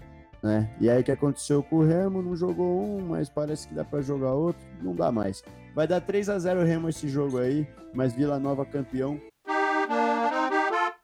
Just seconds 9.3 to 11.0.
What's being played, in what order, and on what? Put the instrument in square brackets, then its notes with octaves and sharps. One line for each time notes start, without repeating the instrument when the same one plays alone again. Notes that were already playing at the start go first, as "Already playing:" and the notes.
[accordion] D#4 G4
A#3 D4
D4
C4 D#4
D#4 G4
F4 A4